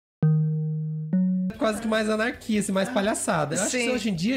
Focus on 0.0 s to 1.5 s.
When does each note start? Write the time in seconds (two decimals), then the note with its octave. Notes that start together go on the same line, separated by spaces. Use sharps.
0.23 D#3
1.13 F#3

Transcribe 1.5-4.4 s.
quase que mais anarquia, assim, mais palhaçada. Eu acho que Sim. se hoje em dia